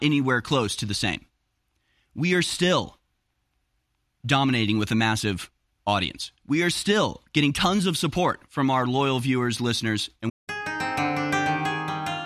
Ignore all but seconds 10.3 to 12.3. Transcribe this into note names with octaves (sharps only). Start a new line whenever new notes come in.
G#4
D#4
C4
D3
D4
G4
D#3
G#4
G3
F4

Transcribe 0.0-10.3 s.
anywhere close to the same. We are still dominating with a massive audience. We are still getting tons of support from our loyal viewers, listeners, and